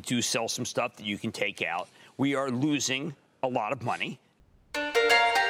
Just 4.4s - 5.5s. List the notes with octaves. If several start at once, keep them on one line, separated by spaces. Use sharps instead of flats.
D4
A#4 F5
C#5 F5 A#5
G4 A#5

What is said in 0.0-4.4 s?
do sell some stuff that you can take out. We are losing a lot of money.